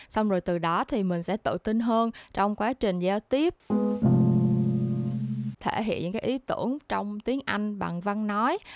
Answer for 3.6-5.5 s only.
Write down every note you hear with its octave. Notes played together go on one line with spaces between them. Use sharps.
G#3 B3
G#1 C3 F3 G#3 A3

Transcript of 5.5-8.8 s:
thể hiện những cái ý tưởng trong tiếng Anh bằng văn nói.